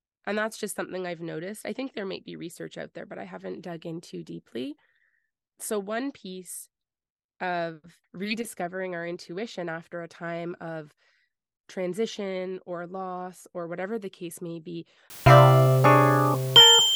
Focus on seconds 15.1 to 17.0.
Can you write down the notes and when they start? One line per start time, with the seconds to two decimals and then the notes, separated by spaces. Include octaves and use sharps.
15.26 C3 E4 D5 E5 F5
15.84 D4 G#4 C#5 C#6
16.56 A#4 A5 G7